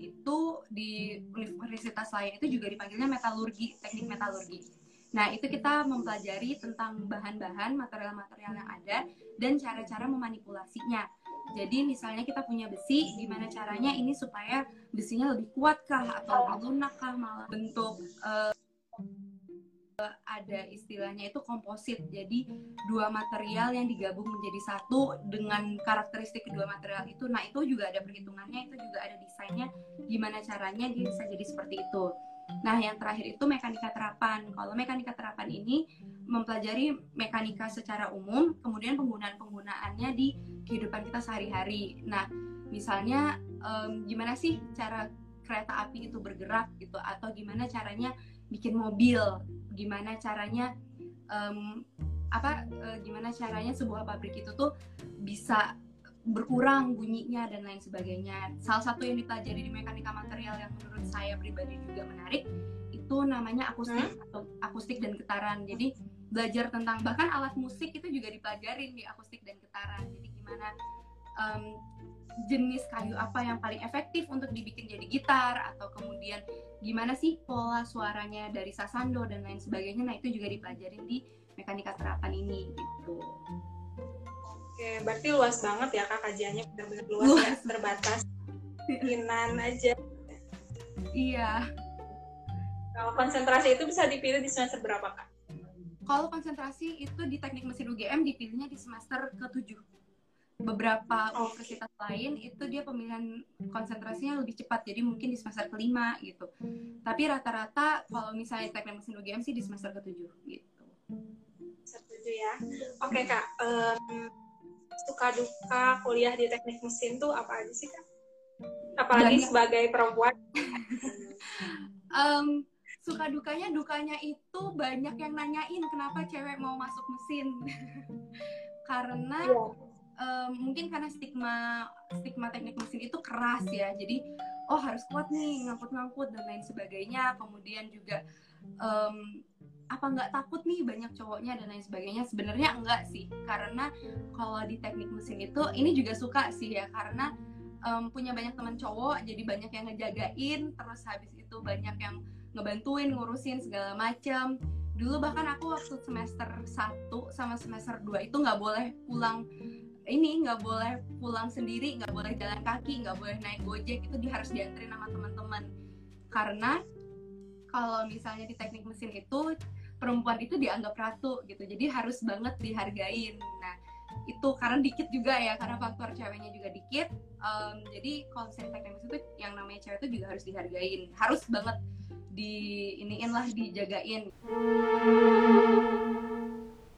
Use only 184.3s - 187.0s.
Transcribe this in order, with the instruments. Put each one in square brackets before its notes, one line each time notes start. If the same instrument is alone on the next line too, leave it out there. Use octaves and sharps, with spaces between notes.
[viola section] A#3 A4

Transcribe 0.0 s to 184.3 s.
itu di universitas lain itu juga dipanggilnya metalurgi, teknik metalurgi. Nah, itu kita mempelajari tentang bahan-bahan, material-material yang ada dan cara-cara memanipulasinya. Jadi misalnya kita punya besi, gimana caranya ini supaya besinya lebih kuat kah atau lebih lunak kah malah bentuk uh, ada istilahnya itu komposit. Jadi dua material yang digabung menjadi satu dengan karakteristik kedua material itu. Nah, itu juga ada perhitungannya, itu juga ada desainnya gimana caranya dia bisa jadi seperti itu. Nah, yang terakhir itu mekanika terapan. Kalau mekanika terapan ini mempelajari mekanika secara umum, kemudian penggunaan-penggunaannya di kehidupan kita sehari-hari. Nah, misalnya um, gimana sih cara kereta api itu bergerak gitu atau gimana caranya bikin mobil gimana caranya um, apa uh, gimana caranya sebuah pabrik itu tuh bisa berkurang bunyinya dan lain sebagainya. Salah satu yang dipelajari di mekanika material yang menurut saya pribadi juga menarik itu namanya akustik hmm? atau akustik dan getaran. Jadi belajar tentang bahkan alat musik itu juga dipelajarin di akustik dan getaran. Jadi gimana um, jenis kayu apa yang paling efektif untuk dibikin jadi gitar atau kemudian gimana sih pola suaranya dari sasando dan lain sebagainya. Nah itu juga dipelajarin di mekanika terapan ini gitu. Oke berarti luas banget ya kak kajiannya. Benar-benar luas, luas. ya terbatas. Keinginan aja. Iya. Kalau konsentrasi itu bisa dipilih di semester berapa kak? Kalau konsentrasi itu di teknik mesin UGM dipilihnya di semester ke-7 beberapa universitas lain itu dia pemilihan konsentrasinya lebih cepat jadi mungkin di semester kelima gitu. Tapi rata-rata kalau misalnya teknik mesin UGM sih di semester ketujuh gitu. Semester ketujuh ya. Oke okay, kak. Um, suka duka kuliah di teknik mesin tuh apa aja sih kak? Apalagi Banyak. sebagai perempuan. Um, suka dukanya dukanya itu banyak yang nanyain kenapa cewek mau masuk mesin. Karena yeah um, mungkin karena stigma stigma teknik mesin itu keras ya. Jadi oh harus kuat nih ngangkut-ngangkut dan lain sebagainya. Kemudian juga um, apa nggak takut nih banyak cowoknya dan lain sebagainya? Sebenarnya enggak sih. Karena kalau di teknik mesin itu ini juga suka sih ya. Karena um, punya banyak teman cowok jadi banyak yang ngejagain. Terus habis itu banyak yang ngebantuin ngurusin segala macam dulu bahkan aku waktu semester 1 sama semester 2 itu nggak boleh pulang ini nggak boleh pulang sendiri nggak boleh jalan kaki nggak boleh naik gojek itu dia harus dianterin sama teman-teman. Karena kalau misalnya di teknik mesin itu perempuan itu dianggap ratu gitu jadi harus banget dihargain. Nah itu karena dikit juga ya karena faktor ceweknya juga dikit um, jadi kalau misalnya teknik mesin itu yang namanya cewek itu juga harus dihargain. Harus banget di iniin lah dijagain